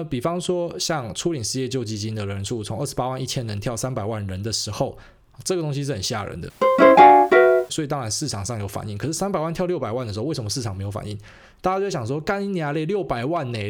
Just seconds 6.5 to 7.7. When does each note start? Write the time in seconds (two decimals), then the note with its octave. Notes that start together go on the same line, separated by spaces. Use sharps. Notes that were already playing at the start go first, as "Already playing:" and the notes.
6.61 C5
6.78 C#4 E4 C5
6.97 D4 F#4 F5 G#5
7.31 F#4 A#4 B4 E5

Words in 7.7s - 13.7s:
所以当然市场上有反应。可是三百万跳六百万的时候，为什么市场没有反应？大家就想说，干你娘嘞，六百万呢？